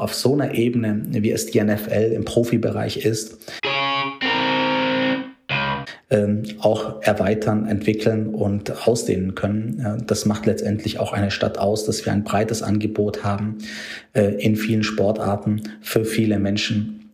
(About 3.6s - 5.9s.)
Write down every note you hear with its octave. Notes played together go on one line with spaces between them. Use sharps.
G#4 C#5
C4 A#4
C#2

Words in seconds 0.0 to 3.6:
auf so einer Ebene, wie es die NFL im Profibereich ist,